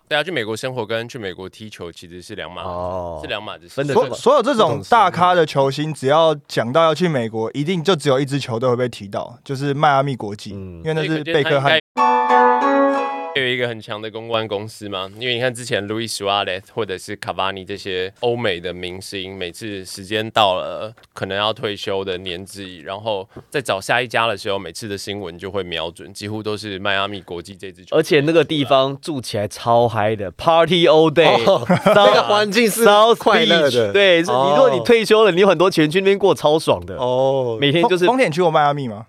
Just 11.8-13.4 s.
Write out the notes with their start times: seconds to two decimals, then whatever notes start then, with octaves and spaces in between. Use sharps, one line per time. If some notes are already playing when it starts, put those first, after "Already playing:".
11.97 B3 D5 A5 C#6
12.29 B3 G#4 D5 A5 C#6
12.61 C#4 G#4 C#5 F#5 C#6
12.93 B4 E5 G#5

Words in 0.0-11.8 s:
对啊去美国生活跟去美国踢球其实是两码，哦是两码子事。所所有这种大咖的球星，只要讲到要去美国，一定就只有一支球队会被提到，就是迈阿密国际，嗯因为那是贝克汉他应该。